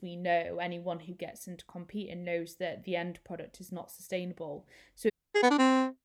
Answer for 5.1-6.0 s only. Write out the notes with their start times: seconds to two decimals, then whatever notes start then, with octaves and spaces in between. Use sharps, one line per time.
5.35 G#4
5.43 B3
5.51 D4
5.58 C4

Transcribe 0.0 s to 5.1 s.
we know anyone who gets into competing knows that the end product is not sustainable. So